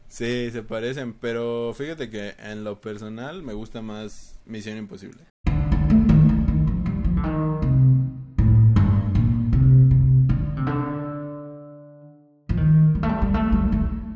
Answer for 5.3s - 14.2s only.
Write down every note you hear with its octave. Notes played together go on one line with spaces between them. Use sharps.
D3
D3
A3
D#3
D3
D#3
F3
G3
F3
D3
D#3
C3
A2
G2
A#2
C3
C3
D3
C3
D3
F3
D#3
G3
A3
G3
G3
A3
G3
A3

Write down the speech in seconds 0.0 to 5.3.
Sí, se parecen, pero fíjate que en lo personal me gusta más Misión Imposible.